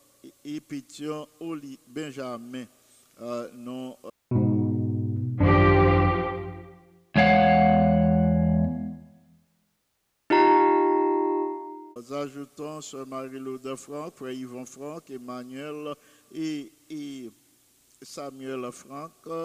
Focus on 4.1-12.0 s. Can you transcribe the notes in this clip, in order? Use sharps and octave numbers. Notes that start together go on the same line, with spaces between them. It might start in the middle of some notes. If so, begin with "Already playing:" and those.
G#2 B2
G#1 F#2 F3 D4 G4
E2 G#3 C#5 F5 F#5
D#4 F4 G4 A#5 C7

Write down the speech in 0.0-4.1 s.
et Pétion Oli Benjamin. Euh, nous